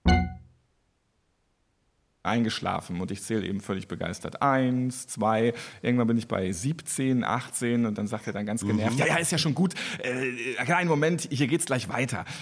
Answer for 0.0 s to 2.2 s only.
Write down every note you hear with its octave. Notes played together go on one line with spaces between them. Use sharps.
B1 E2 F3 F#5 F#6 C7